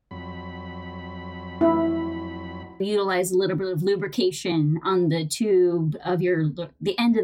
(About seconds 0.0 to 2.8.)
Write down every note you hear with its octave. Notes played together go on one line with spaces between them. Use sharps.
F2 F#3 B5
E4